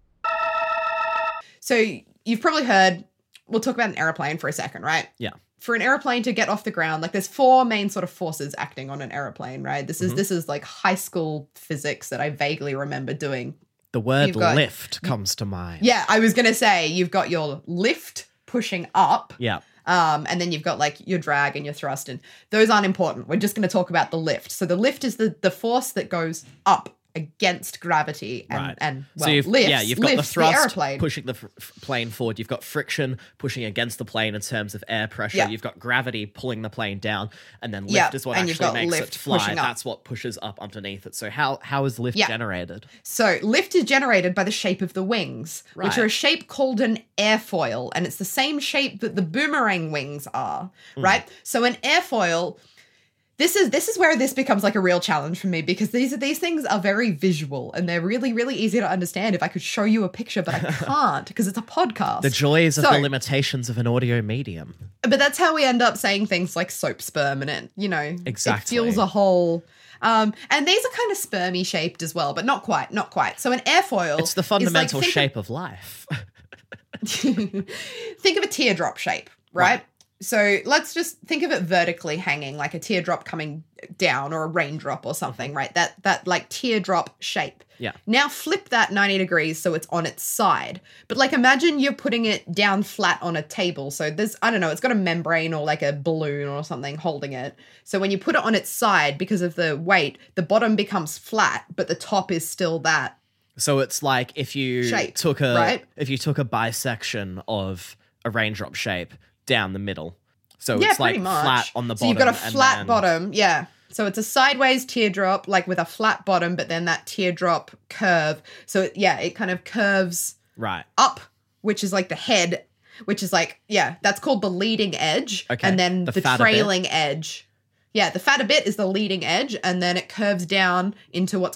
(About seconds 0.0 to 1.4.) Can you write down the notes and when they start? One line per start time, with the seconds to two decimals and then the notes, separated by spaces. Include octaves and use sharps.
0.24 E5 A5 A#5 E6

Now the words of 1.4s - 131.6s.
So you've probably heard. We'll talk about an aeroplane for a second, right? Yeah. For an aeroplane to get off the ground, like there's four main sort of forces acting on an aeroplane, right? This is Mhm. this is like high school physics that I vaguely remember doing. The word got- lift comes to mind. Yeah, I was gonna say you've got your lift pushing up, Yeah. um, and then you've got like your drag and your thrust, and those aren't important. We're just going to talk about the lift. So the lift is the the force that goes up against gravity and Right. and well, so you've lifts, yeah you've got the thrust airplane. pushing the f- plane forward. You've got friction pushing against the plane in terms of air pressure. Yeah. You've got gravity pulling the plane down, and then lift Yeah, is what and actually makes it fly. That's what pushes up underneath it. So how how is lift Yeah. generated? So lift is generated by the shape of the wings, which are a shape called an airfoil, and it's the same shape that the boomerang wings are, Hmm. right? So an airfoil. This is this is where this becomes like a real challenge for me because these these things are very visual and they're really really easy to understand if I could show you a picture, but I can't because it's a podcast. The joys of the limitations of an audio medium. but that's how we end up saying things like soap sperm and it you know Exactly. it feels a whole um and these are kind of spermy shaped as well but not quite not quite so an airfoil It's the is like- fundamental of- shape of life. think of a teardrop shape right? So let's just think of it vertically hanging like a teardrop coming down or a raindrop or something right that that like teardrop shape Yeah. now flip that 90 degrees so it's on its side. But like imagine you're putting it down flat on a table. So there's I don't know, it's got a membrane or like a balloon or something holding it. So when you put it on its side because of the weight, the bottom becomes flat, but the top is still that. So it's like if you Shape, took a right? if you took a bisection of a raindrop shape down the middle. So yeah, it's like much. flat on the bottom. So you've got a flat then- bottom, yeah. So it's a sideways teardrop, like with a flat bottom, but then that teardrop curve. So it, yeah, it kind of curves Right. up, which is like the head, which is like, yeah, that's called the leading edge. Okay, And then the the, fatter bit. trailing edge. Yeah, the fatter bit is the leading edge, and then it curves down into what's